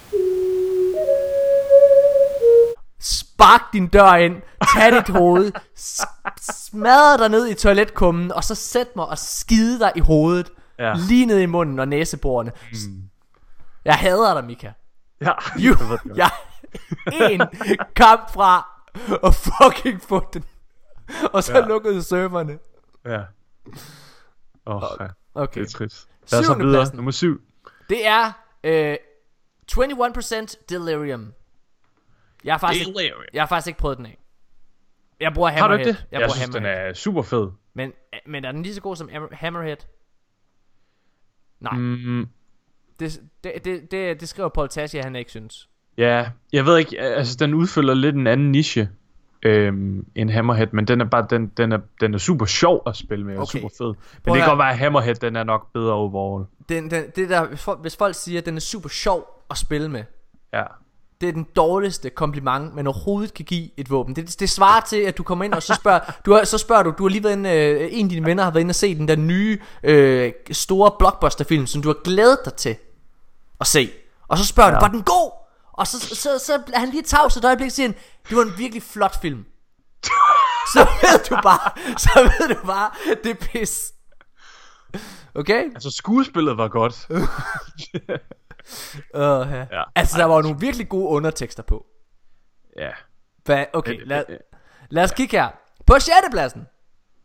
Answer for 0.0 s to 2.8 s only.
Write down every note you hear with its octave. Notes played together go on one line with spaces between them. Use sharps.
G#4
F#4
D#5
C#5
A#4